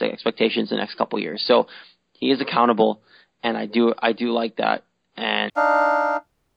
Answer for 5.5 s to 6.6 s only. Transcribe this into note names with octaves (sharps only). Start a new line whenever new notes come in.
D4 D#4 F5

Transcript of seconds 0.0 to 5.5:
expectations in the next couple years. So he is accountable, and I do. I do like that. And